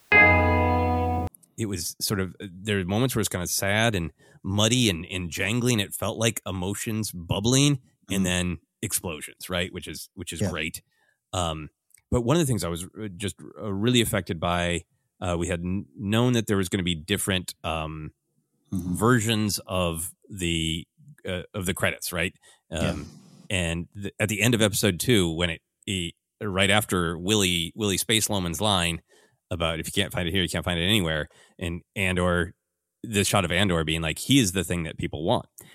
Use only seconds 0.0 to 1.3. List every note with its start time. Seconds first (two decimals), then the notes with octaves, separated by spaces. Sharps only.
0.12 F2 B3 D#4 G#4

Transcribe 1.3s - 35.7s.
it was sort of there were moments where it's kind of sad and muddy and, and jangling. It felt like emotions bubbling and then explosions, right? Which is which is Yeah. great. Um, but one of the things I was uh, just uh, really affected by, uh, we had n- known that there was going to be different um, versions of the uh, of the credits, right? Um, And th- at the end of episode two, when it, he, right after Willie Willie Space Loman's line about if you can't find it here, you can't find it anywhere, and Andor, the shot of Andor being like he is the thing that people want,